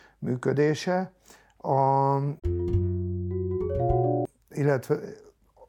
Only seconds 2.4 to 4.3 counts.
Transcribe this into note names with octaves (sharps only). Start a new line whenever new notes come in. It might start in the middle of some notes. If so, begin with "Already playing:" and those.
F2 F4
F4
G#2
F#2
F#4
F#4
F2 G#4
C#5
B2 F4 F5
B2 F#4 F#5
D4 D5